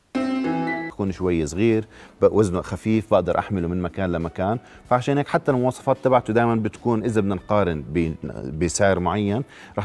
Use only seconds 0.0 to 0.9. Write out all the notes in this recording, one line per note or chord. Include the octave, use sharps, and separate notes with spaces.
C4
E3
B6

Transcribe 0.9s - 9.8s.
يكون شوي صغير وزنه خفيف بقدر أحمله من مكان لمكان. فعشان هيك حتى المواصفات تبعته دائما بتكون إذا بدنا نقارن بسعر معين رح